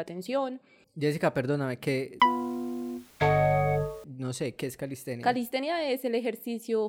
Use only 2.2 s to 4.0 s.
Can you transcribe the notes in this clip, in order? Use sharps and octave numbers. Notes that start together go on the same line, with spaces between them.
B3 F4 B5
G1 D3 A4 C#5 D#5 F#5 G#6